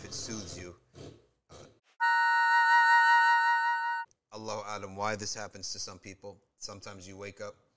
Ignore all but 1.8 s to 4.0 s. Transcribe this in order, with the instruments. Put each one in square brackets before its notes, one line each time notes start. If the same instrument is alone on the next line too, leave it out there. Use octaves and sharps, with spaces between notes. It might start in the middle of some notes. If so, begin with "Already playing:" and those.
[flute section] A#5 E6 F#6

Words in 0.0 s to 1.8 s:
it soothes you. Uh,